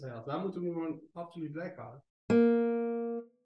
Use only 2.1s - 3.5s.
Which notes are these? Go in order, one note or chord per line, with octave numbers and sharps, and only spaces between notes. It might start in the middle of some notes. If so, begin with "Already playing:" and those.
A#3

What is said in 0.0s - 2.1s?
Hels. Daar moeten we gewoon absoluut weghalen.